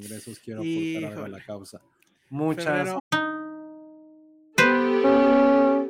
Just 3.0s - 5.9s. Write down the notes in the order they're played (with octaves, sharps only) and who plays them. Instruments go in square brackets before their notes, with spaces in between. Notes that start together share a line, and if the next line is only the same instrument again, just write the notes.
[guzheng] D#4
[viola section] B3 G4 A4 [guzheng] B4 C5
[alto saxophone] C#4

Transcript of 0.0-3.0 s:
ingresos, quiero aportar algo a la causa. Muchas, Febrero.